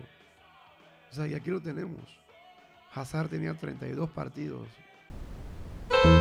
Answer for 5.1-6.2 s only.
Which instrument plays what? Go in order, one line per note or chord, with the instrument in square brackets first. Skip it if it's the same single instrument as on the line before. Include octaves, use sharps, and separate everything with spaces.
[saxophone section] A4 B4 C5
[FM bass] E2